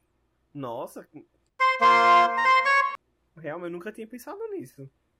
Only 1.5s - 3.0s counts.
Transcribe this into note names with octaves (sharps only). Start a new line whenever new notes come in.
C5 C6
A#3 F4 C5 C6
A#5
C5 C6
C#5 C#6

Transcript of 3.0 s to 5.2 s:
realmente eu nunca tinha pensado nisso.